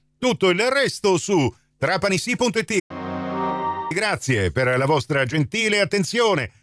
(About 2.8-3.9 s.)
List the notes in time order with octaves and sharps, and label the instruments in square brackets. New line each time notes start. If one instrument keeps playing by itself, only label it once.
[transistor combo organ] F#2 D#3 C4
[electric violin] G4 A#5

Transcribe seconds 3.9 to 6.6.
Grazie per la vostra gentile attenzione.